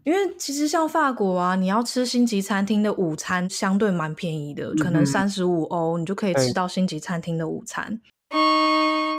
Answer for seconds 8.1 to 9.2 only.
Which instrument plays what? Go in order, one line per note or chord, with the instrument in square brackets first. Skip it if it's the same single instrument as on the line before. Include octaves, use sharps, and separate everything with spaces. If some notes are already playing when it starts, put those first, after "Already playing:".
[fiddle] D#4 C#6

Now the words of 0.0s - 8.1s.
因为其实像法国啊，你要吃星级餐厅的午餐，相对蛮便宜的，可能三十五欧，你就可以吃到星级餐厅的午餐。